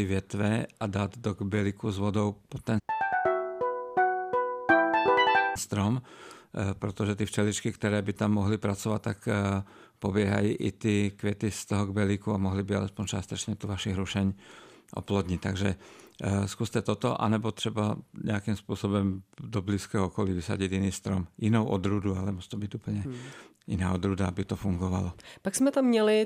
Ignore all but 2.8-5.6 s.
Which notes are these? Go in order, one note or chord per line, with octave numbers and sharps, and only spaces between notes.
A5
G5
F#5
F#4 E5
B4
F#4 F#5
B4
E4 G5
A5
G4 B4
B5
A5
G5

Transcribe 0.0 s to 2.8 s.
větve a dát do kběliku s vodou pod ten